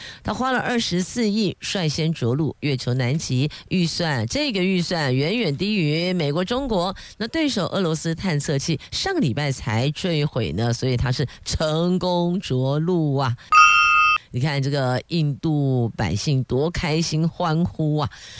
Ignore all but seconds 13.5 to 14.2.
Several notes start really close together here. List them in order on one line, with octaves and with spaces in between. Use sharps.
D#6 E7 F6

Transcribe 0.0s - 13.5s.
他花了二十四亿率先着陆月球南极，预算这个预算远远低于美国、中国。那对手俄罗斯探测器上个礼拜才坠毁呢，所以他是成功着陆啊！